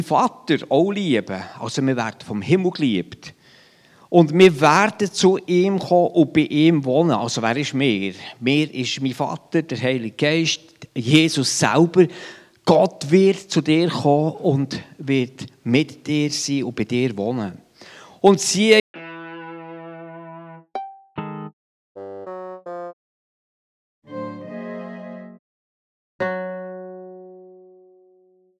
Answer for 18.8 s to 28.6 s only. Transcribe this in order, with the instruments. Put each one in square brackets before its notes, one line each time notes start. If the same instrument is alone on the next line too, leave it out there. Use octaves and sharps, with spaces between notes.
[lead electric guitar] E3
[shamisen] G5
[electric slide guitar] D#3 G#3 A4
[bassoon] G2
F#3
F3
[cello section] A2 D3 F#3 A3 C5
F#3 A#3 G#4 C5 D#5 E5
[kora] F#3 F#4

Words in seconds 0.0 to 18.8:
Vater auch lieben. Also wir werden vom Himmel geliebt. Und wir werden zu ihm kommen und bei ihm wohnen. Also wer ist mir? Mir ist mein Vater, der Heilige Geist, Jesus selber. Gott wird zu dir kommen und wird mit dir sein und bei dir wohnen. Und siehe,